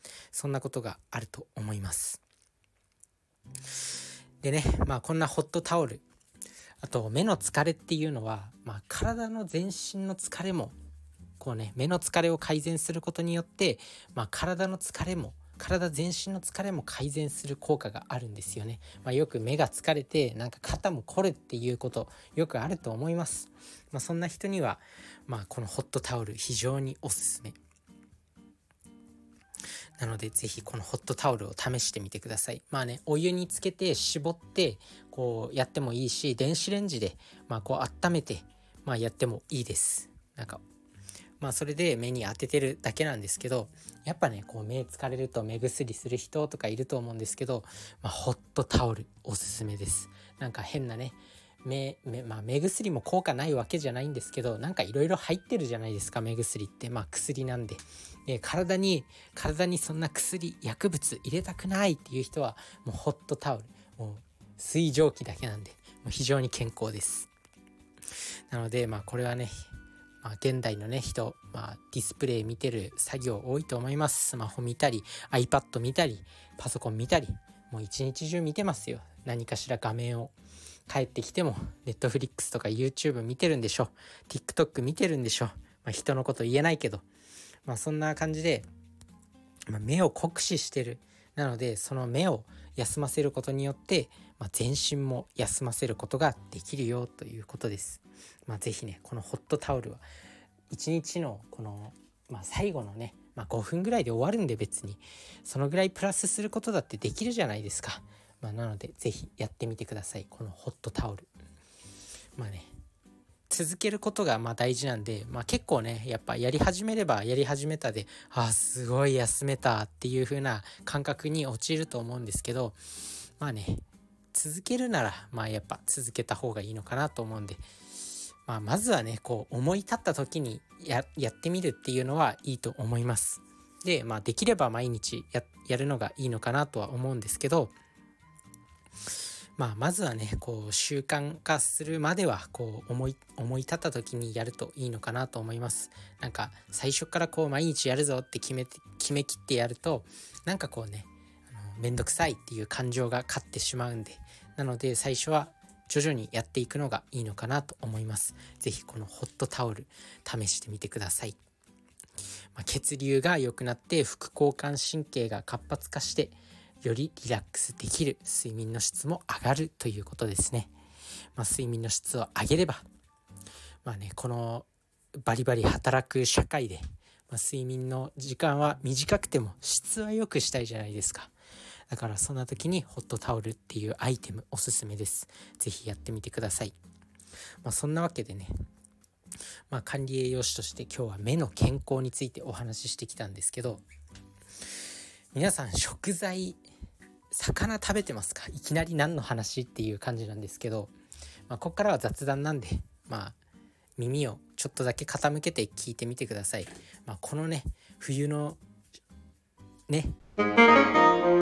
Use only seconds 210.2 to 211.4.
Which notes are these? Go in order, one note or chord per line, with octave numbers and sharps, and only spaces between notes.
G#2 G#3
A#3
G#2 D#4
G#3 C#4
F3 A#3 D#4
F3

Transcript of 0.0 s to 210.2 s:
そんなことがあると思います。でね、まあこんなホットタオル、あと目の疲れっていうのは、まあ体の全身の疲れも、こうね、目の疲れを改善することによって、まあ体の疲れも体全身の疲れも改善する効果があるんですよね。まあ、よく目が疲れてなんか肩も凝るっていうことよくあると思います。まあ、そんな人には、まあ、このホットタオル非常におすすめ。なので、ぜひこのホットタオルを試してみてください。まあね、お湯につけて絞って、こうやってもいいし、電子レンジで、まあこう温めて、まあやってもいいです。なんかまあそれで目に当ててるだけなんですけど、やっぱね、こう目疲れると目薬する人とかいると思うんですけど、まあホットタオルおすすめです。なんか変なね、目、目、まあ目薬も効果ないわけじゃないんですけど、なんかいろいろ入ってるじゃないですか、目薬って。まあ薬なんで。で、体に、体にそんな薬、薬物入れたくないっていう人は、もうホットタオル、もう水蒸気だけなんで、もう非常に健康です。なので、まあこれはね、まあ、現代のね、人、まあ、ディスプレイ見てる作業多いと思います。スマホ見たり、iPad 見たり、パソコン見たり、もう一日中見てますよ。何かしら画面を。帰ってきても、Netflix とか YouTube 見てるんでしょ。TikTok 見てるんでしょ。まあ、人のこと言えないけど。まあ、そんな感じで、まあ、目を酷使してる。なので、その目を休ませることによって、まあ、全身も休ませることができるよということです。まあ、ぜひねこのホットタオルは一日のこの、まあ、最後のね、まあ、5分ぐらいで終わるんで別に そのぐらいプラスすることだってできるじゃないですか。まあ、なのでぜひやってみてくださいこのホットタオル。まあね続けることがまあ大事なんで、まあ、結構ねやっぱやり始めればやり始めたでああすごい休めたっていう風な感覚に陥ると思うんですけどまあね続けるならまあやっぱ続けた方がいいのかなと思うんで、まあ、まずはねこう思い立った時にやってみるっていうのはいいと思います。で、まあ、できれば毎日ややるのがいいのかなとは思うんですけどまあ、まずはねこう習慣化するまではこう思い思い立った時にやるといいのかなと思います。なんか最初からこう毎日やるぞって決めて決めきってやるとなんかこうねあのめんどくさいっていう感情が勝ってしまうんでなので最初は徐々にやっていくのがいいのかなと思います。是非このホットタオル試してみてください。まあ、血流が良くなって副交感神経が活発化してよりリラックスできる睡眠の質も上がるということですね。まあ、睡眠の質を上げれば、まあね、このバリバリ働く社会で、まあ、睡眠の時間は短くても質は良くしたいじゃないですか。だからそんな時にホットタオルっていうアイテムおすすめです。是非やってみてください。まあ、そんなわけでね、まあ、管理栄養士として今日は目の健康についてお話ししてきたんですけど皆さん食材魚食べてますか？いきなり何の話っていう感じなんですけど、まあ、ここからは雑談なんでまあ耳をちょっとだけ傾けて聞いてみてください。まあ、このね冬のね